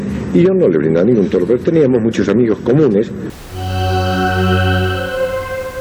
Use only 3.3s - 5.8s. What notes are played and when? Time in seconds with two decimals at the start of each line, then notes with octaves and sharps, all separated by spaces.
3.45 F#2 F#3 F#4 E6 F#6 G6
4.83 C5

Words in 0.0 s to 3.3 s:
Y yo no le brindaba ningún toro, pero teníamos muchos amigos comunes,